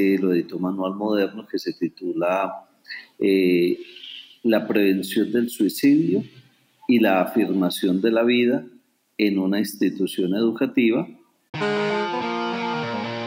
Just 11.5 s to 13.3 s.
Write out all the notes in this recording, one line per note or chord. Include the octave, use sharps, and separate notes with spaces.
D#3
D3 G#3
D#3
F3
B3
F3 A#3
F#3
F3
D#3
A#2
G#2
A#2